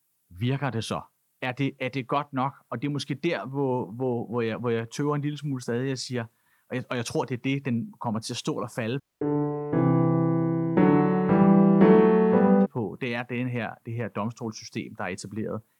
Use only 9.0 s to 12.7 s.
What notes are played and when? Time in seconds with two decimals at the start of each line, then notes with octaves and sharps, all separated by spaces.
9.21 D3
9.72 C3 E3
10.77 D3 F#3
11.29 E3 G3
11.81 F#3 A3
12.33 G3 B3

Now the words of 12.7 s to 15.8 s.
på. Det er den her, det her domstolssystem, der er etableret.